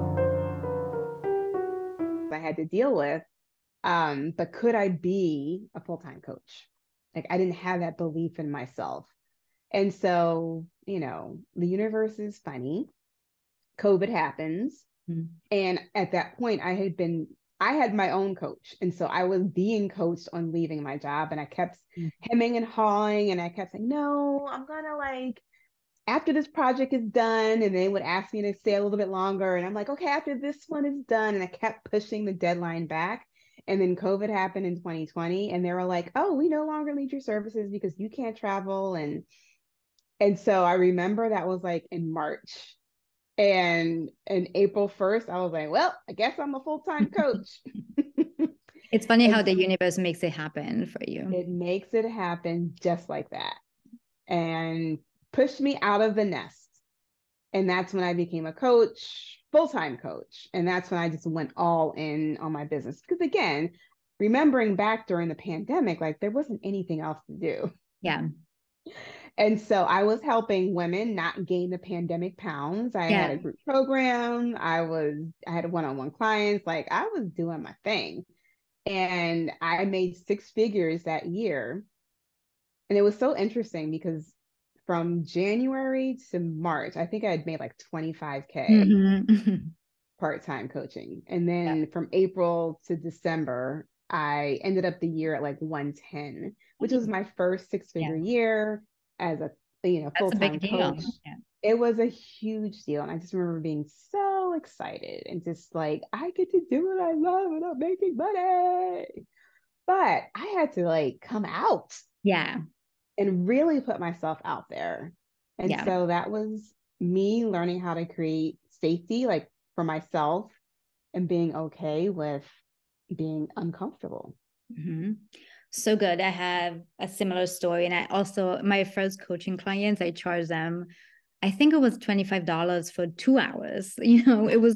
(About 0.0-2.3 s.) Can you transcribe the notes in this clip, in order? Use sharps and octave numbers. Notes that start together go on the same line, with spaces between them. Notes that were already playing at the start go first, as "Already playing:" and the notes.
Already playing: F#2 D3 F3
C5
B4
A#4
G4
F#4
E4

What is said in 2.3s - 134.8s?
I had to deal with. Um, but could I be a full time coach? Like, I didn't have that belief in myself. And so, you know, the universe is funny. COVID happens. Mm-hmm. And at that point, I had been, I had my own coach. And so I was being coached on leaving my job. And I kept mm-hmm. hemming and hawing. And I kept saying, no, I'm going to like, after this project is done, and they would ask me to stay a little bit longer. And I'm like, okay, after this one is done. And I kept pushing the deadline back. And then COVID happened in 2020. And they were like, oh, we no longer need your services because you can't travel. And and so I remember that was like in March and in April 1st, I was like, well, I guess I'm a full time coach. it's funny how the universe makes it happen for you. It makes it happen just like that and pushed me out of the nest. And that's when I became a coach, full time coach. And that's when I just went all in on my business. Because again, remembering back during the pandemic, like there wasn't anything else to do. Yeah. And so I was helping women not gain the pandemic pounds. I yeah. had a group program. I was, I had one-on-one clients. Like I was doing my thing. And I made six figures that year. And it was so interesting because from January to March, I think I had made like 25K mm-hmm. part-time coaching. And then yeah. from April to December, I ended up the year at like 110, which was my first six figure yeah. year as a you know full time coach. Yeah. It was a huge deal, and I just remember being so excited and just like I get to do what I love and I'm making money. But I had to like come out, yeah, and really put myself out there. And yeah. so that was me learning how to create safety, like for myself, and being okay with being uncomfortable. Mm-hmm. So good. I have a similar story. And I also, my first coaching clients, I charge them, I think it was $25 for two hours. You know, it was